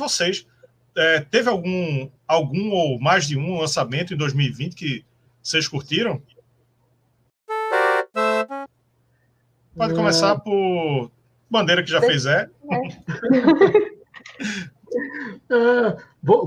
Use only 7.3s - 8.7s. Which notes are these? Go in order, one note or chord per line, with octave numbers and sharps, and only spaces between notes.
A4
F#4 G4 A#4 C5 D5
A3 C5 E5 E6
C#4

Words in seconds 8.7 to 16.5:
Pode é... começar por Bandeira, que já fez é. é vou,